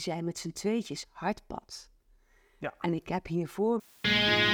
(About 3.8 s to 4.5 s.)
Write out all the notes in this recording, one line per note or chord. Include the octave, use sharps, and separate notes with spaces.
A#1 G#3
G#2 F3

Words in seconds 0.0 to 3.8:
zijn met z'n tweetjes hardpad. Ja. En ik heb hier voor